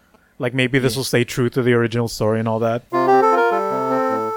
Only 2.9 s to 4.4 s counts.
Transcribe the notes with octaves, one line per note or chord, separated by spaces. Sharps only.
C3 F4
G4
C4
A4
F4
A#4
G3 A4
C3
C4
A2